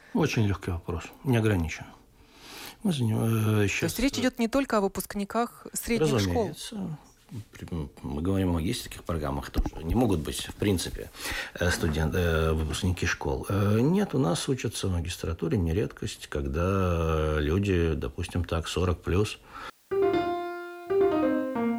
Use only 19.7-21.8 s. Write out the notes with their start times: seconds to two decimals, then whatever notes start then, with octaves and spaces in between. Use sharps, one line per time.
19.91 G4
20.02 F4
20.13 F4
20.90 G4
21.01 F4
21.11 D#4
21.23 C4
21.55 A#3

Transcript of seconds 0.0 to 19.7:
Очень легкий вопрос. Не ограничен. Мы заним... сейчас... То есть речь идет не только о выпускниках средних Разумеется. школ? мы говорим о магистрских программах, тоже не могут быть, в принципе, э, студенты, э, выпускники школ. Э, нет, у нас учатся в магистратуре не редкость, когда люди, допустим, так, 40 плюс.